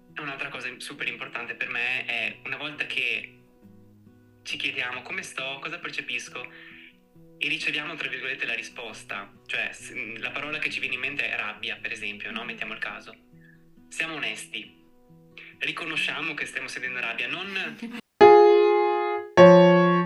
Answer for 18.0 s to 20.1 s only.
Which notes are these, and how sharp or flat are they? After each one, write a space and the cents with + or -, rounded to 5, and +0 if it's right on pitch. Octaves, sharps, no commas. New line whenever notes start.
F4 +15 G#4 +0
F3 +0 C#5 +0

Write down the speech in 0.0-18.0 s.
un'altra cosa super importante per me è una volta che ci chiediamo come sto, cosa percepisco e riceviamo tra virgolette la risposta, cioè la parola che ci viene in mente è rabbia, per esempio, no? mettiamo il caso. Siamo onesti, riconosciamo che stiamo sentendo rabbia, non